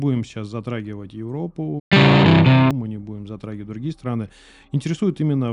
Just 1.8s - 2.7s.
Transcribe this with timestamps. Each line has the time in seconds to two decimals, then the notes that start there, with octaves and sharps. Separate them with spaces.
1.93 C#3 G3
2.24 G2 E3
2.46 C3